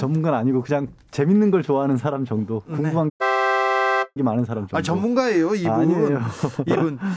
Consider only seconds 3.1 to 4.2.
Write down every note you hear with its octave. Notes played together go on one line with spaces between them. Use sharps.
G4 C5 E5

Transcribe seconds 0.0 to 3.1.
전문가는 아니고 그냥 재밌는 걸 좋아하는 사람 정도, 네. 궁금한 네.